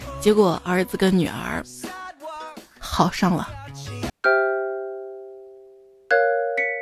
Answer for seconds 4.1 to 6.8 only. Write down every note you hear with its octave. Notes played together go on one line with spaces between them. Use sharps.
G4 C5 E5 G5 F6 G6
A#4 C#5 F5 F#6 G#6
B6 C#7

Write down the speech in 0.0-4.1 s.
结果儿子跟女儿好上了，